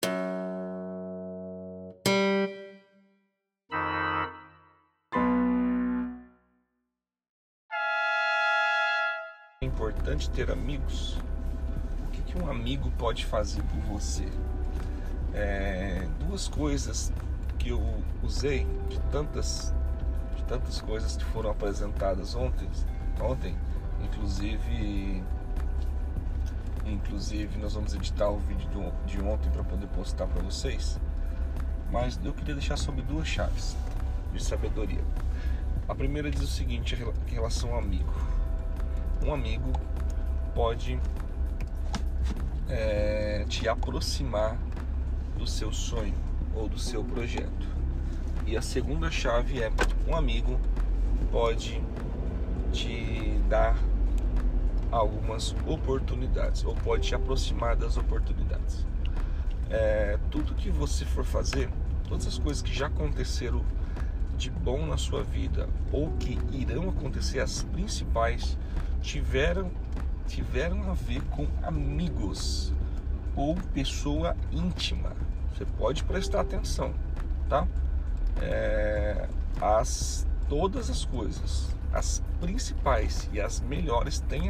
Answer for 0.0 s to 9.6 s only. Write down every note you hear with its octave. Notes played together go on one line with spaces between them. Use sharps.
F#2
G3
F2 D#3 D#4 B5 E6
B1 B2 B3 B5 C6 A6
E5 F5 G#5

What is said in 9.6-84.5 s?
importante ter amigos? O que, que um amigo pode fazer por você? É, duas coisas que eu usei de tantas, de tantas coisas que foram apresentadas ontem, ontem, inclusive Inclusive, nós vamos editar o vídeo de ontem para poder postar para vocês. Mas eu queria deixar sobre duas chaves de sabedoria. A primeira diz o seguinte em relação ao amigo. Um amigo pode é, te aproximar do seu sonho ou do seu projeto. E a segunda chave é um amigo pode te dar algumas oportunidades ou pode te aproximar das oportunidades. É, tudo que você for fazer, todas as coisas que já aconteceram de bom na sua vida ou que irão acontecer, as principais, tiveram, tiveram a ver com amigos ou pessoa íntima. Você pode prestar atenção, tá? É, as, todas as coisas as principais e as melhores têm